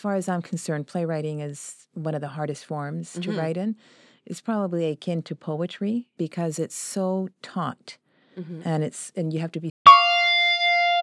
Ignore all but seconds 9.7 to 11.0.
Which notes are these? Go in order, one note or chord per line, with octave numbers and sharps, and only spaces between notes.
F5 C#6 D6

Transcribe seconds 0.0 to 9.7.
far as I'm concerned, playwriting is one of the hardest forms to write in. It's probably akin to poetry because it's so taut and it's and you have to be